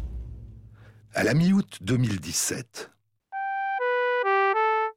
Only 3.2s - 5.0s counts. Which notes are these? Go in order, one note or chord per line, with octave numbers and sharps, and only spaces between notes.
G5
B4
G4
A4